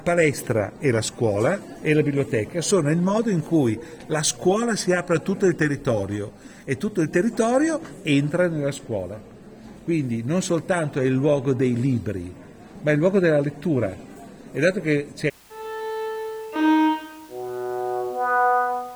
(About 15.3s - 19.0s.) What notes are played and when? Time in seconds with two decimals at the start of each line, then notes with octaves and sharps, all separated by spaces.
15.53 A4
16.53 D#4
17.30 B2
18.11 B3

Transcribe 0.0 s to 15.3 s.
palestra e la scuola e la biblioteca sono il modo in cui la scuola si apre a tutto il territorio e tutto il territorio entra nella scuola. Quindi non soltanto è il luogo dei libri, ma è il luogo della lettura, e dato che c'è